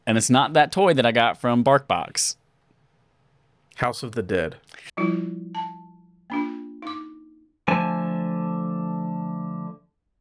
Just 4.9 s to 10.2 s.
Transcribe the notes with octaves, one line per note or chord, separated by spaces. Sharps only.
F3 G3 E4 F4
A5
A#3 D4 F4
D#4 D6
D3 F3 A3 G#5 A5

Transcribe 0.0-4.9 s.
And it's not that toy that I got from BarkBox. House of the Dead.